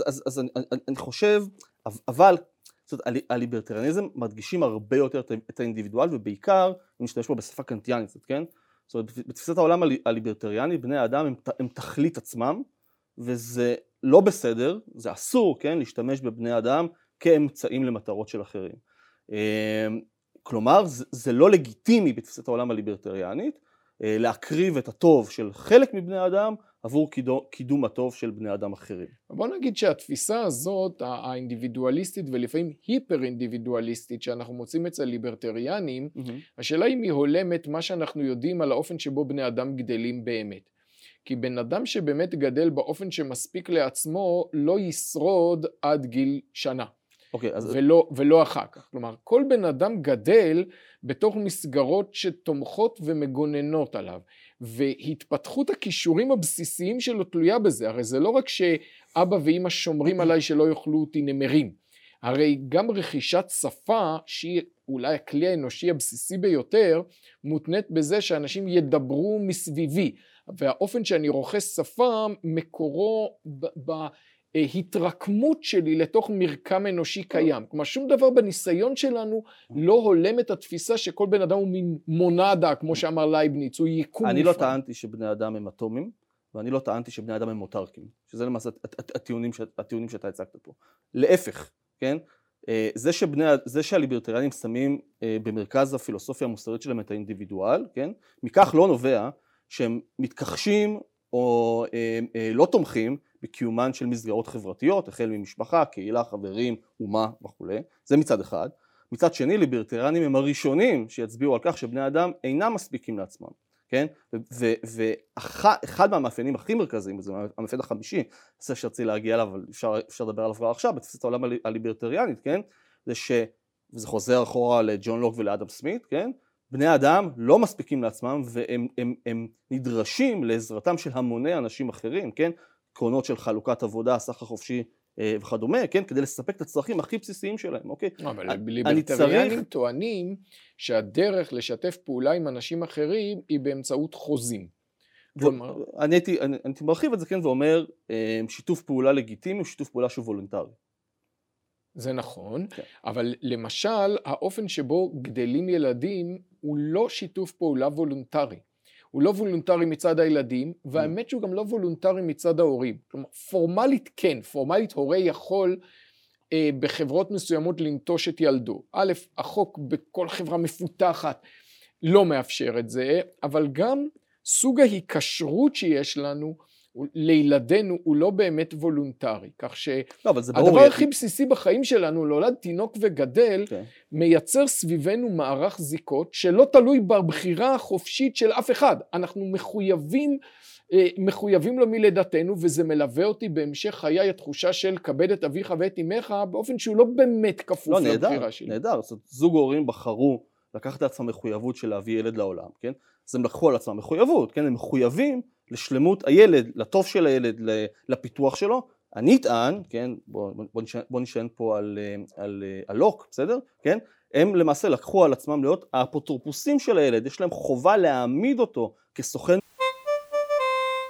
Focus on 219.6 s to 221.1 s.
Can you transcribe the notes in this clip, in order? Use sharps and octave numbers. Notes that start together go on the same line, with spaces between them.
C5
D5
D5
D5
C5